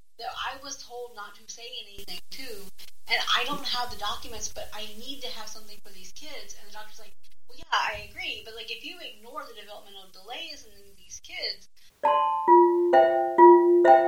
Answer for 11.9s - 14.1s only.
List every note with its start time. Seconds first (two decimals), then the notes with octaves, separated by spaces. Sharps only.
12.04 D5 A5 C6
12.48 F4
12.93 C5 E5 G5
13.38 F4
13.85 C5 E5 G5